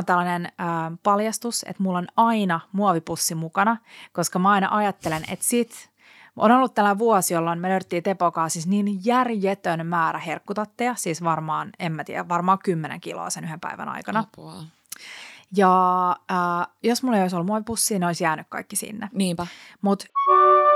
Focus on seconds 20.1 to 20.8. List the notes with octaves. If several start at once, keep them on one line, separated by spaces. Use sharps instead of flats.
C#6
F#4 D5 D6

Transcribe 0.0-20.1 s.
on tällainen äh, paljastus, että mulla on aina muovipussi mukana, koska mä aina ajattelen, että sit on ollut tällä vuosi, jolloin me löydettiin Tepokaa siis niin järjetön määrä herkkutatteja, siis varmaan, en mä tiedä, varmaan 10 kiloa sen yhden päivän aikana. Apua. Ja äh, jos mulla ei olisi ollut muovipussi, niin olisi jäänyt kaikki sinne. Niinpä. Mutta